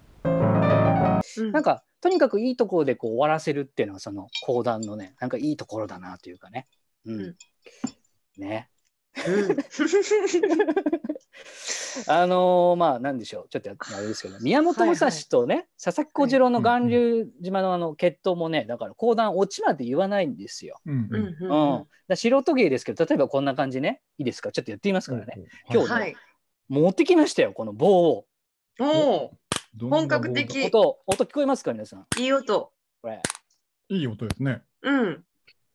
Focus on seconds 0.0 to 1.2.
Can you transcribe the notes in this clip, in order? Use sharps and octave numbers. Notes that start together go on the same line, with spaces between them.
A1 C5
A2 F#3
A1 D#5
D5
A2 F#3 D#5
A1 G5
F#5
A2 F#3 D#5